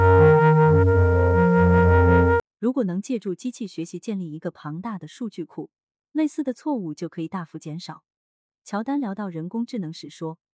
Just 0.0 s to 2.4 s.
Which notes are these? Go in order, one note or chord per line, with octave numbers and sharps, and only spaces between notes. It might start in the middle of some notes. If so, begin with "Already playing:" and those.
Already playing: F#2 A#4
D#3
D#3
F#2
F2 A#4
F3
F3
F2
F2
F3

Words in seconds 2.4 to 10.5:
如果能借助机器学习建立一个庞大的数据库。类似的错误就可以大幅减少。乔丹聊到人工智能时说，